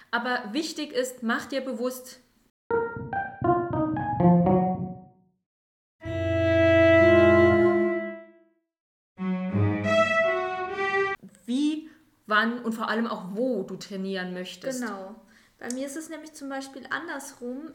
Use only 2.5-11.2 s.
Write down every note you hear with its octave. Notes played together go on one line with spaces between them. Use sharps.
A#4
G5
F4
D#4
G#5
F3
F#3
F#2 A#2 E4
G#3 F4
F#3
G#2
E5
F#4
G4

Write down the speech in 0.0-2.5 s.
Aber wichtig ist, mach dir bewusst,